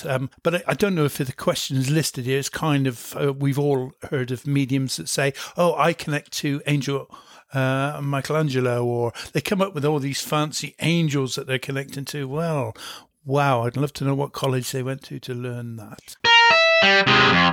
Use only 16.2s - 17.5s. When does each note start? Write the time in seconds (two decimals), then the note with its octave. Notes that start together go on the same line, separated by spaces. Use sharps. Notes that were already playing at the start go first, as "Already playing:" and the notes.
16.25 A#4
16.50 E5
16.82 G3
17.07 C3 G#3
17.32 F2